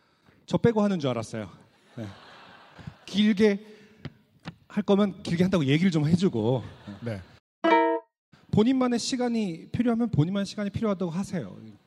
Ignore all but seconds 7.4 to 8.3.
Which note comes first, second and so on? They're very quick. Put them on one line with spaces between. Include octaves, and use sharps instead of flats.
E4 E5 A#4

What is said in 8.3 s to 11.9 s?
본인만의 시간이 필요하면 본인만의 시간이 필요하다고 하세요.